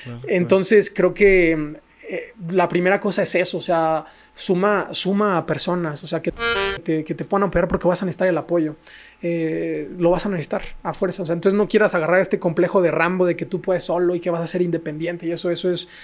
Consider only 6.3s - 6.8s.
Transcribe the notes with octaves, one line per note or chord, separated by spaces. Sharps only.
A#3
G3